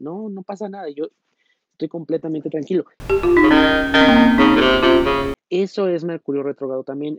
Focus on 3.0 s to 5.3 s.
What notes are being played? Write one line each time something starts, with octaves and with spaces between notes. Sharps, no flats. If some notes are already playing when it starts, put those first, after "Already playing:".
G4
F4
D#4
C#3
D#3 C#4
D#3 C#4
C4
A#3
C4
C#3 C4 D#4
A#2
C3
C3 C#4 F4
C#3